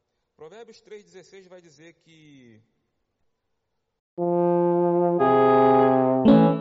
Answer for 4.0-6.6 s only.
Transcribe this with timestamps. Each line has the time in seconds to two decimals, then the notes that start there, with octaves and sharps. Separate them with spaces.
4.19 F3
5.20 C3 G#4
6.25 E3 A3 C#4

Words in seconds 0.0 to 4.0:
Provérbios 3,16 vai dizer que